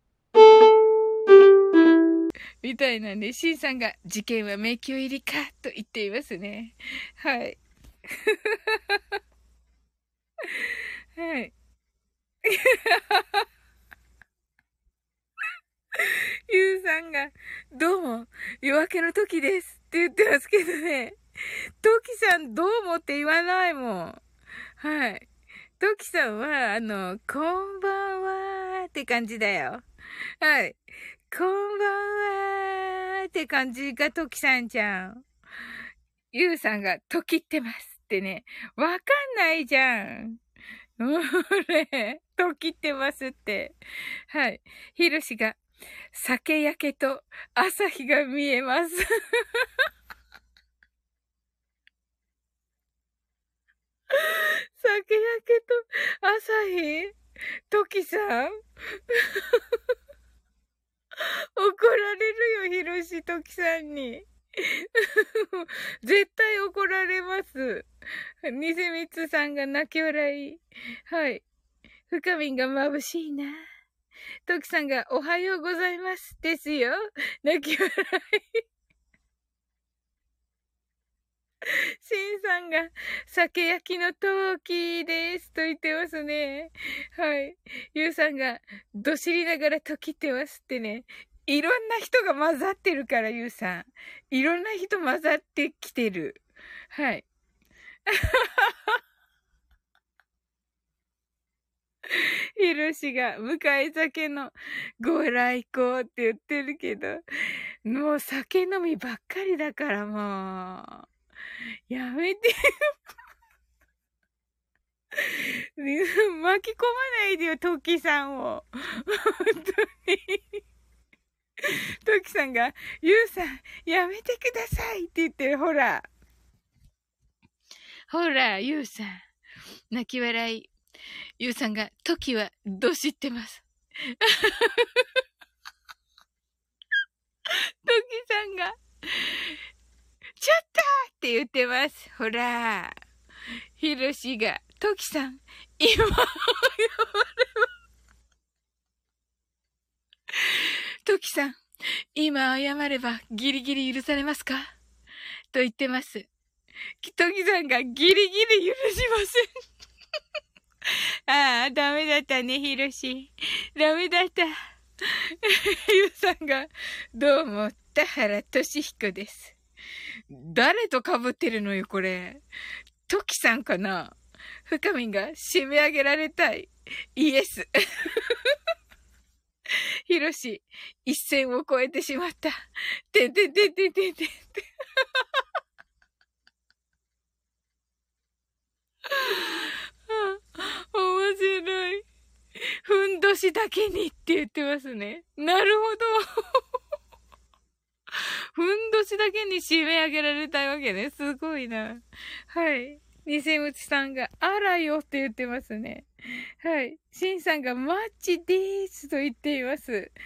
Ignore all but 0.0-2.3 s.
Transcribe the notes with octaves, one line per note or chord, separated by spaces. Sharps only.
A4
G4
E4